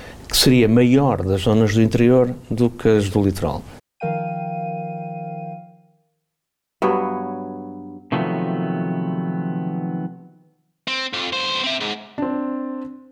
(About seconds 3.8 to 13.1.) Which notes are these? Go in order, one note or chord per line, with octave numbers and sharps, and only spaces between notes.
D#3 F3 A#4 F5 G5 D#7
G2 F#3 B3 C#5
C3 D#3 F3 F#3 A3 B3
C4
F2
B1 C5
C4 E5
G#2
C4 D4